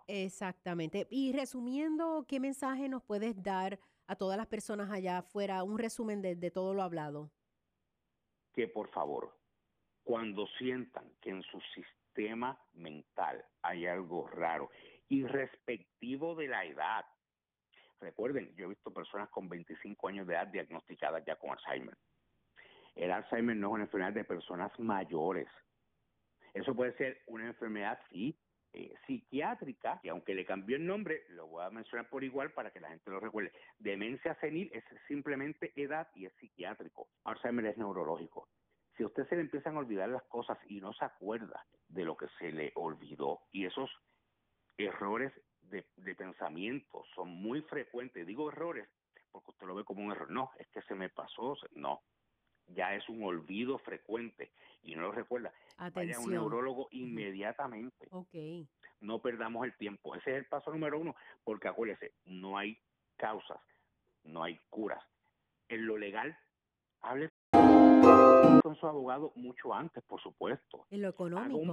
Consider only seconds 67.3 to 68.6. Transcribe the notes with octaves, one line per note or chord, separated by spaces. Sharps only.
C4 D#4 E4 G#4 F5 G5
F4 G4 C5 E5 D#6
D#3 C4